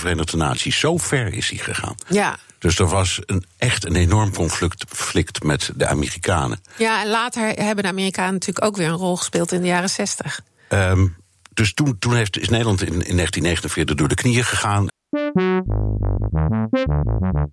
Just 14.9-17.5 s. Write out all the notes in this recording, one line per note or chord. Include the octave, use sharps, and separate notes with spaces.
D4
F#3
G#1
G1
G#1
D#2
A2
C4
D2
A1
F#2
D2